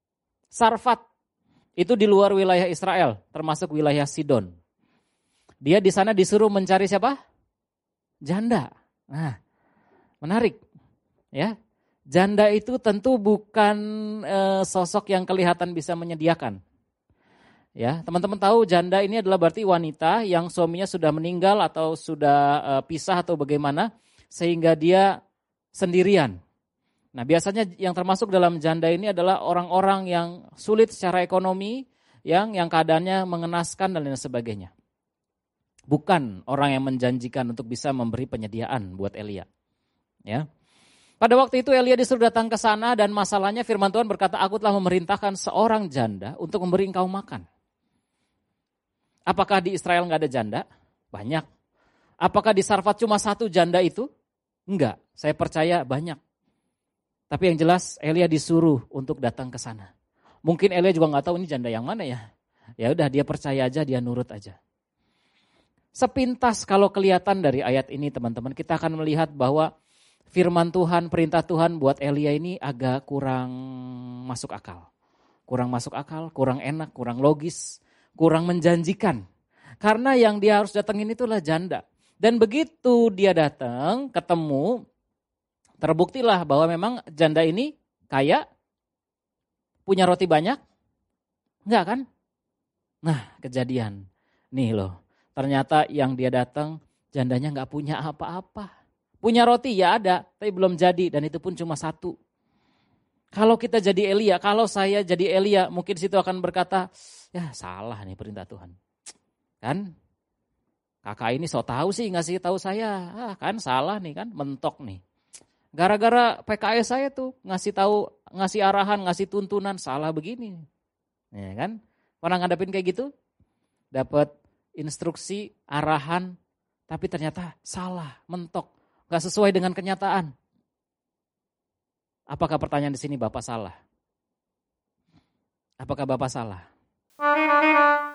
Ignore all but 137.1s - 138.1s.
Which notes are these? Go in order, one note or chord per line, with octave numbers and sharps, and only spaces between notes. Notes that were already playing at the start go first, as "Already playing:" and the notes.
D4
D#4
D4
D#4
D4